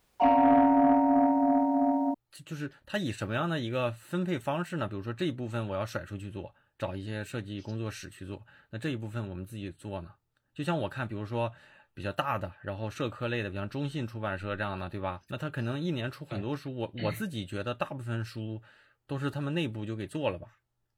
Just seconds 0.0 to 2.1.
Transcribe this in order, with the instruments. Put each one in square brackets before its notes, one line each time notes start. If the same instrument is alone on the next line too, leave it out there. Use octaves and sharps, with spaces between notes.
[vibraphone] C4 C#4 D5 F5 F#5 A#5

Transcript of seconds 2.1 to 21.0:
就是他以什么样的一个分配方式呢？比如说这一部分我要甩出去做，找一些设计工作室去做，那这一部分我们自己做呢？就像我看，比如说。比较大的，然后社科类的，比方中信出版社这样的，对吧？那他可能一年出很多书，我我自己觉得大部分书都是他们内部就给做了吧。